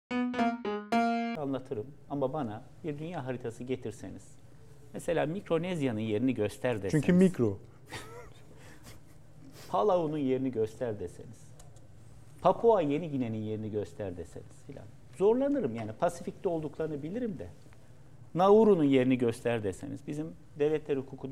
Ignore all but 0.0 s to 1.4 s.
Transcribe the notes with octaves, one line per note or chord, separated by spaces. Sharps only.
B3
B3
A#3
G#3
A#3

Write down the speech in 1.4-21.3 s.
anlatırım ama bana bir dünya haritası getirseniz, mesela Mikronezya'nın yerini göster deseniz. Çünkü mikro. Palau'nun yerini göster deseniz. Papua Yeni Gine'nin yerini göster deseniz filan. Zorlanırım yani Pasifik'te olduklarını bilirim de. Nauru'nun yerini göster deseniz. Bizim devletler hukuku